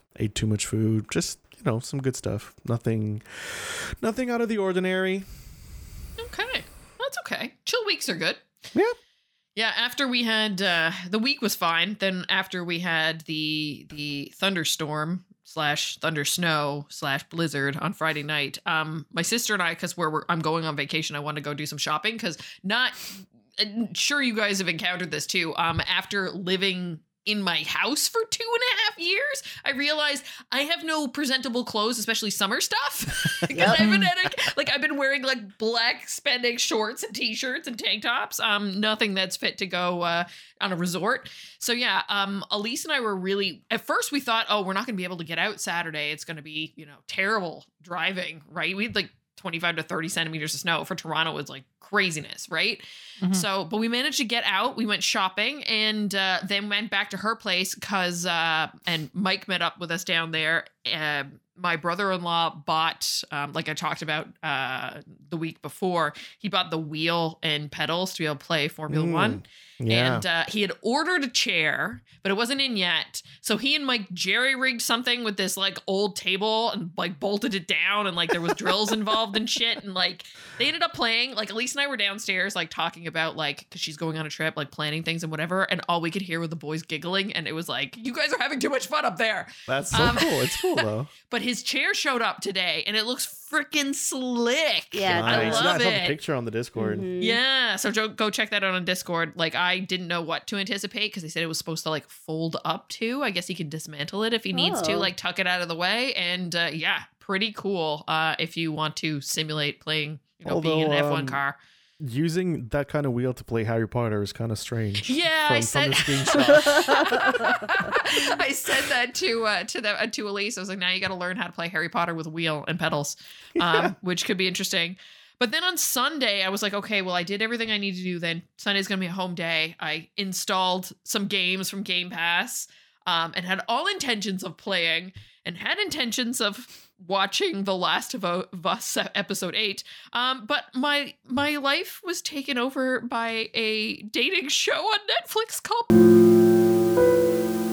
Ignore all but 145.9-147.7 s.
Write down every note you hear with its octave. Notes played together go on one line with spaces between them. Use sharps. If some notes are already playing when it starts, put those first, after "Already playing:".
Already playing: A2 F3
B4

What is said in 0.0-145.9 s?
ate too much food. Just you know, some good stuff. Nothing, nothing out of the ordinary. Okay. That's okay. Chill weeks are good. Yeah. Yeah, after we had uh the week was fine. Then after we had the the thunderstorm slash thunder snow slash blizzard on Friday night, um, my sister and I, because we're, we're I'm going on vacation, I want to go do some shopping because not sure you guys have encountered this too. Um, after living in my house for two and a half years, I realized I have no presentable clothes, especially summer stuff. Because Yep. I've been a, like I've been wearing like black spandex shorts and t-shirts and tank tops. Um, nothing that's fit to go uh, on a resort. So yeah, um, Elise and I were really at first we thought, oh, we're not going to be able to get out Saturday. It's going to be you know terrible driving, right? We had like 25 to 30 centimeters of snow for Toronto was like craziness, right? Mhm. So, but we managed to get out. We went shopping and uh, then went back to her place because, uh, and Mike met up with us down there. Uh, my brother in law bought, um, like I talked about uh, the week before, he bought the wheel and pedals to be able to play Formula Mm, One. Yeah. And uh, he had ordered a chair, but it wasn't in yet. So he and Mike jerry rigged something with this like old table and like bolted it down, and like there was drills involved and shit. And like they ended up playing. Like Elise and I were downstairs, like talking about like because she's going on a trip, like planning things and whatever. And all we could hear were the boys giggling, and it was like, "You guys are having too much fun up there." That's so um, cool. It's cool though. But his chair showed up today, and it looks freaking slick. Yeah, I love yeah, I saw the it. picture on the Discord. Mhm. Yeah, so go, go check that out on Discord. Like I didn't know what to anticipate because they said it was supposed to like fold up to. I guess he can dismantle it if he needs to, Oh. like tuck it out of the way. And uh, yeah, pretty cool. Uh, if you want to simulate playing, you know, being in an F1 um, car. Using that kind of wheel to play Harry Potter is kind of strange. Yeah, from, I said. I said that to uh, to the uh, to Elise. I was like, now you got to learn how to play Harry Potter with wheel and pedals, um, which could be interesting. But then on Sunday, I was like, okay, well, I did everything I need to do. Then Sunday's gonna be a home day. I installed some games from Game Pass, um, and had all intentions of playing, and had intentions of watching The Last of Us episode eight. Um, but my my life was taken over by a dating show on Netflix called